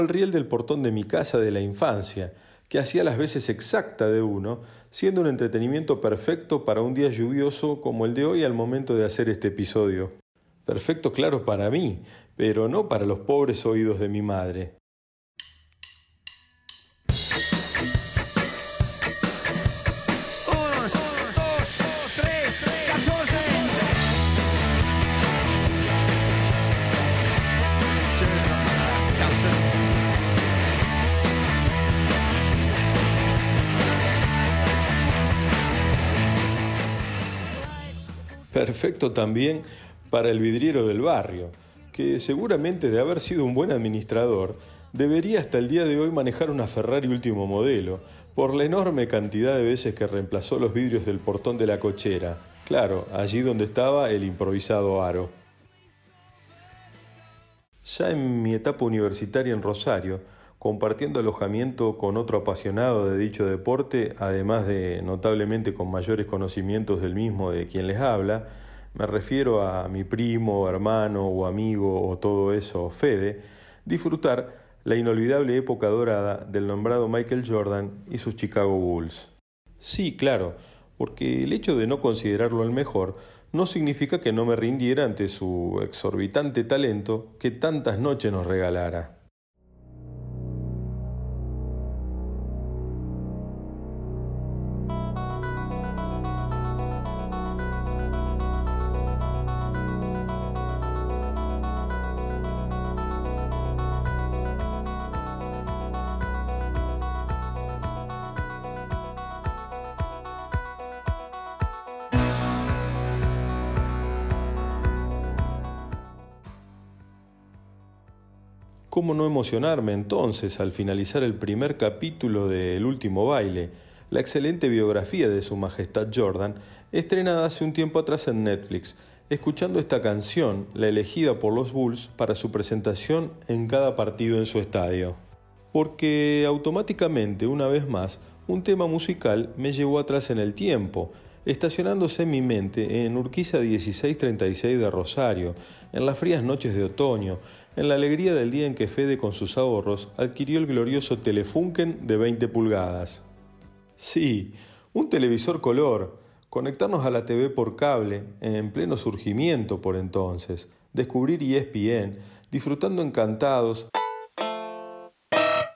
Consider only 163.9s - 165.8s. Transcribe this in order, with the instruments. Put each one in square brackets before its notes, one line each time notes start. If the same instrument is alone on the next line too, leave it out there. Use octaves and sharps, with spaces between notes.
[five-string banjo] A4 B4 B5
F3 A3
[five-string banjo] E3 D#4 [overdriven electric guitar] D#5 E5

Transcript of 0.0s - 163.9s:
el riel del portón de mi casa de la infancia, que hacía las veces exacta de uno, siendo un entretenimiento perfecto para un día lluvioso como el de hoy al momento de hacer este episodio. Perfecto, claro, para mí, pero no para los pobres oídos de mi madre. Perfecto también para el vidriero del barrio, que seguramente de haber sido un buen administrador, debería hasta el día de hoy manejar una Ferrari último modelo, por la enorme cantidad de veces que reemplazó los vidrios del portón de la cochera, claro, allí donde estaba el improvisado aro. Ya en mi etapa universitaria en Rosario, compartiendo alojamiento con otro apasionado de dicho deporte, además de notablemente con mayores conocimientos del mismo de quien les habla, me refiero a mi primo, hermano o amigo o todo eso, Fede, disfrutar la inolvidable época dorada del nombrado Michael Jordan y sus Chicago Bulls. Sí, claro, porque el hecho de no considerarlo el mejor no significa que no me rindiera ante su exorbitante talento que tantas noches nos regalara. ¿Cómo no emocionarme entonces al finalizar el primer capítulo de El último baile, la excelente biografía de Su Majestad Jordan, estrenada hace un tiempo atrás en Netflix, escuchando esta canción, la elegida por los Bulls para su presentación en cada partido en su estadio? Porque automáticamente, una vez más, un tema musical me llevó atrás en el tiempo, estacionándose mi mente en Urquiza 1636 de Rosario, en las frías noches de otoño, en la alegría del día en que Fede con sus ahorros adquirió el glorioso Telefunken de 20 pulgadas. Sí, un televisor color, conectarnos a la TV por cable, en pleno surgimiento por entonces, descubrir ESPN, disfrutando encantados